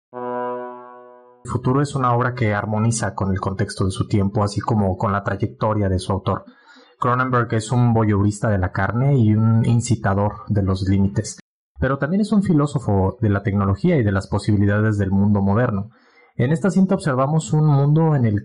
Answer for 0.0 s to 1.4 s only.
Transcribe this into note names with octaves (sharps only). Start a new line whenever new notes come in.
B2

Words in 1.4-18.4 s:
Futuro es una obra que armoniza con el contexto de su tiempo, así como con la trayectoria de su autor. Cronenberg es un voyeurista de la carne y un incitador de los límites, pero también es un filósofo de la tecnología y de las posibilidades del mundo moderno. En esta cinta observamos un mundo en el